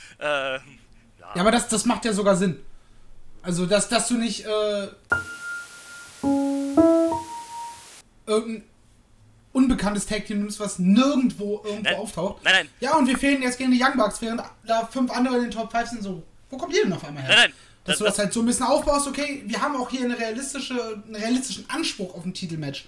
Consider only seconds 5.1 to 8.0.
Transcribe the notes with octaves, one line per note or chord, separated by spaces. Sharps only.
F6
C#4
E4
A#5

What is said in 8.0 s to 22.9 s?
irgendein unbekanntes Tag Team nimmst, was nirgendwo irgendwo Nein. auftaucht. Nein, nein. Ja, und wir fehlen jetzt gegen die Young Bucks, während da fünf andere in den Top 5 sind. So, wo kommt ihr denn auf einmal her? Nein, nein. Dass Das- du das, das- halt so ein bisschen aufbaust, okay, wir haben auch hier eine realistische, einen realistischen Anspruch auf ein Titelmatch.